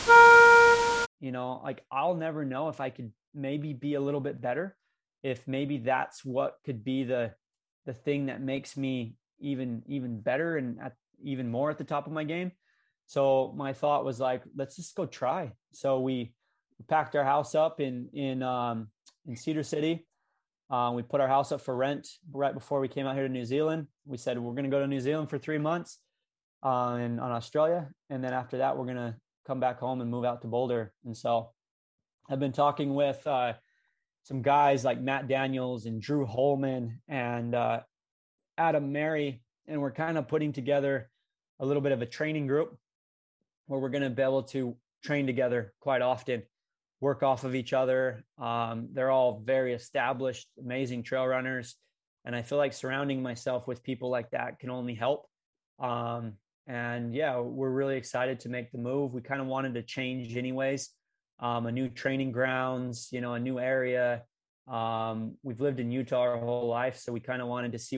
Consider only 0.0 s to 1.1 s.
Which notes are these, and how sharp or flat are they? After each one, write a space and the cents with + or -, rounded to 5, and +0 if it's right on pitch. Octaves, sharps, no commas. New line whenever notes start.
A#4 +15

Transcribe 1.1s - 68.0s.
you know like i'll never know if i could maybe be a little bit better if maybe that's what could be the the thing that makes me even even better and at, even more at the top of my game so my thought was like let's just go try so we packed our house up in in um in cedar city uh, we put our house up for rent right before we came out here to New Zealand. We said we're going to go to New Zealand for three months uh, in, on Australia. And then after that, we're going to come back home and move out to Boulder. And so I've been talking with uh, some guys like Matt Daniels and Drew Holman and uh, Adam Merry. And we're kind of putting together a little bit of a training group where we're going to be able to train together quite often work off of each other. Um, they're all very established, amazing trail runners. And I feel like surrounding myself with people like that can only help. Um, and yeah, we're really excited to make the move. We kind of wanted to change anyways. Um, a new training grounds, you know, a new area. Um, we've lived in Utah our whole life, so we kind of wanted to see